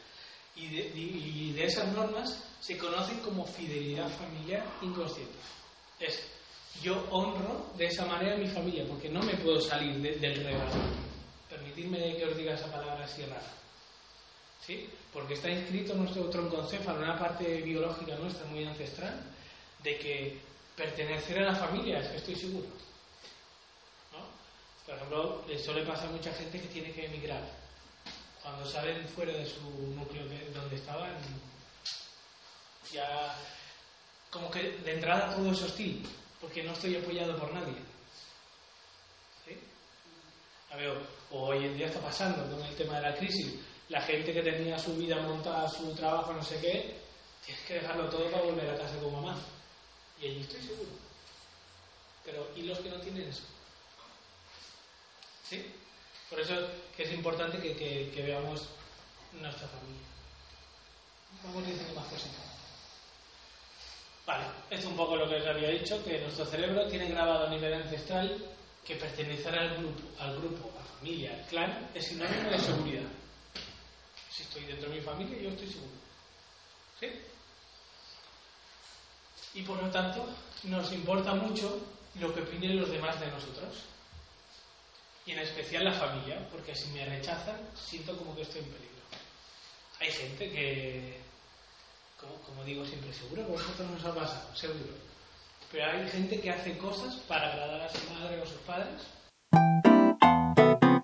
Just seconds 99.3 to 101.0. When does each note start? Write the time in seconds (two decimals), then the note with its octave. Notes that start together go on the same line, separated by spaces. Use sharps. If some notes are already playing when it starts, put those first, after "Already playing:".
99.53 E3 G5
99.85 G3 G#3 A#3 C4 D4 E4
100.22 E2 B3 F5 F#5 A5 C6
100.57 B1 D#3 B3 A4 E5 F#5
100.82 C#3 F3 B3 C4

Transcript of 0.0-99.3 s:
Y de, y de, esas normas se conocen como fidelidad familiar inconsciente. Es, yo honro de esa manera a mi familia, porque no me puedo salir de, del regalo. Permitidme que os diga esa palabra así rara. ¿Sí? Porque está inscrito en nuestro tronconcéfalo, en una parte biológica nuestra muy ancestral, de que pertenecer a la familia, es que estoy seguro. ¿No? Por ejemplo, eso le pasa a mucha gente que tiene que emigrar cuando salen fuera de su núcleo de donde estaban, ya como que de entrada todo es hostil, porque no estoy apoyado por nadie. ¿Sí? A ver, hoy en día está pasando con el tema de la crisis. La gente que tenía su vida montada, su trabajo, no sé qué, tienes que dejarlo todo para volver a casa con mamá. Y allí estoy seguro. Pero, ¿y los que no tienen eso? ¿Sí? Por eso que es importante que, que, que veamos nuestra familia. Vamos diciendo más cosas. Vale, esto es un poco lo que os había dicho, que nuestro cerebro tiene grabado a nivel ancestral que pertenecer al grupo, al grupo, a la familia, al clan, es sinónimo de seguridad. Si estoy dentro de mi familia, yo estoy seguro. ¿Sí? Y por lo tanto, nos importa mucho lo que opinen los demás de nosotros y en especial la familia, porque si me rechazan, siento como que estoy en peligro. Hay gente que, como, digo siempre, seguro que vosotros nos ha pasado, seguro. Pero hay gente que hace cosas para agradar a su madre o a sus padres,